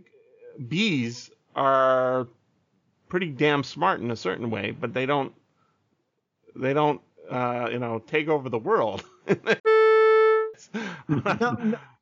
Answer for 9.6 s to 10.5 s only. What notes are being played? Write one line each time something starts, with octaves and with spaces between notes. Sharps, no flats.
A4